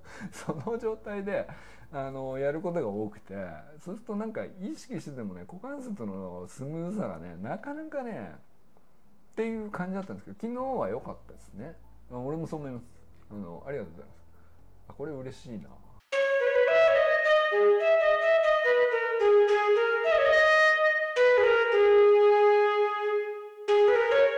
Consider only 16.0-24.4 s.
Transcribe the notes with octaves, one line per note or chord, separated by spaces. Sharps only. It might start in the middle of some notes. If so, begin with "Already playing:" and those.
C#5
B4
C#5
B4
E5
C#5
D#5
D#5
G#4
E5
D#5
E5
D#5
B4
A#4
G#4
G#4
A#4
E5
D#5
C#5
D#5
B4
G#4
A#4
G#4
G#4
B4
A#4
C#5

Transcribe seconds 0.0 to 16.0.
その状態であのやることが多くてそうするとなんか意識しててもね股関節のスムーズさがねなかなかねっていう感じだったんですけど昨日は良かったですね。俺もそう思います。あのありがとうございます。あこれ嬉しいな。